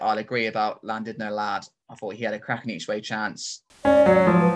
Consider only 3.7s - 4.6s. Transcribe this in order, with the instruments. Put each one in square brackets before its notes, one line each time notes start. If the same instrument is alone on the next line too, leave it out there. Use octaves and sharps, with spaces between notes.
[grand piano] C#4 [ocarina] D5
[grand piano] F#3 [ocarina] D5
[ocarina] C#5
[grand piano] F3
[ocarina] B4